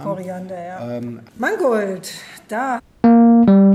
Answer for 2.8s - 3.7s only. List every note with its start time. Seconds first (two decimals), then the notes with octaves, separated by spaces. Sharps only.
3.04 A#3
3.48 G3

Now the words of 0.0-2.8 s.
Koriander, ja. Ähm, Mangold, da